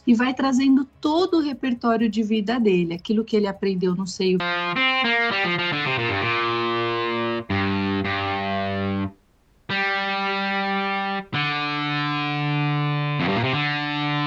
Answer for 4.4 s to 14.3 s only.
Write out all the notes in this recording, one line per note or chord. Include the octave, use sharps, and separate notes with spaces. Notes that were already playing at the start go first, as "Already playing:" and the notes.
Already playing: F3
C4
A#3
G3
F3
F3
D3
C3
A#2
G2
A#2
G2
G2
G3
D3
F2
G2
A#2
C3
D3